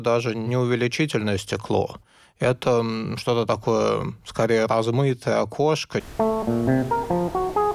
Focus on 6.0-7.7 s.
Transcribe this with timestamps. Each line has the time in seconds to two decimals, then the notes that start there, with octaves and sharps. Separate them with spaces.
6.19 A3
6.47 A#2
6.67 C3
6.91 A#4
7.10 F3
7.35 F#4
7.56 G#4